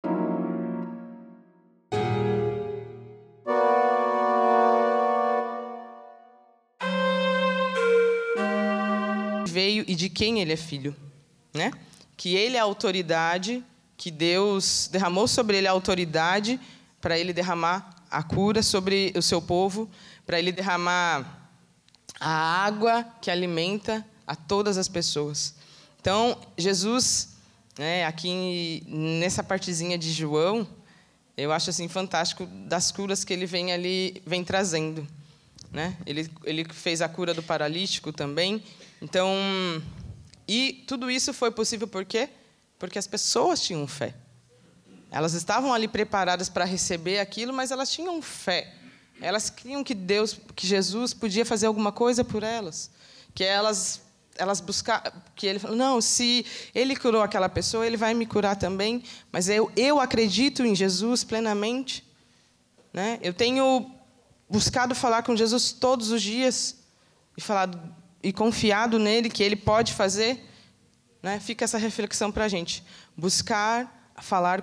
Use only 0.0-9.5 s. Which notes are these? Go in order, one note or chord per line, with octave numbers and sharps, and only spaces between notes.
F3 F#3 A#3 C#4 D#4 E4
D#2 A#2 G3 G#3 G#4 F#5
A#3 B3 F#4 D5
F#3 C5
A#4
G#3 G4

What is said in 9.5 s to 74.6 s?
veio e de quem ele é filho, né? Que ele é a autoridade, que Deus derramou sobre ele a autoridade para ele derramar a cura sobre o seu povo, para ele derramar a água que alimenta a todas as pessoas. Então, Jesus, né, aqui nessa partezinha de João, eu acho assim fantástico das curas que ele vem ali vem trazendo, né? Ele ele fez a cura do paralítico também. Então, e tudo isso foi possível por quê? Porque as pessoas tinham fé. Elas estavam ali preparadas para receber aquilo, mas elas tinham fé. Elas criam que Deus, que Jesus podia fazer alguma coisa por elas, que elas elas buscar, que ele falou, não, se ele curou aquela pessoa, ele vai me curar também, mas eu, eu acredito em Jesus plenamente. Né? Eu tenho buscado falar com Jesus todos os dias e falado e confiado nele que ele pode fazer. Né? Fica essa reflexão para a gente. Buscar falar